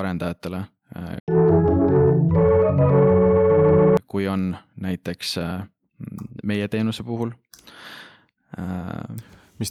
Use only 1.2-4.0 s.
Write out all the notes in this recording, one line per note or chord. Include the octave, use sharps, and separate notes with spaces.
E3 F#4 A4
F#2 E4 G#4
F#2 C#4 E4
G#4
C#3 F#4 A4
E3
F#2 B4
A4 C#5
F#2
D#5
C#3
B4 D#5
F#3 A4 C#5
F#2
F#2
D#3
F#3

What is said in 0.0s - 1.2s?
arendajatele, äh,